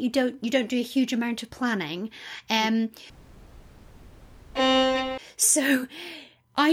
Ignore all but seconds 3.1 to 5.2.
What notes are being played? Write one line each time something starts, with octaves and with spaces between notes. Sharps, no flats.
C4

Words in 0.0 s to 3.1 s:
you don't you don't do a huge amount of planning. Um,